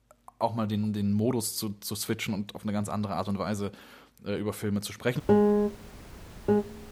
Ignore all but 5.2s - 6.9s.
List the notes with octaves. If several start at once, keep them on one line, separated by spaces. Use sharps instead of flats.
G#3
G#3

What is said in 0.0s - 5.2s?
auch mal den, den Modus zu, zu switchen und auf eine ganz andere Art und Weise äh, über Filme zu sprechen.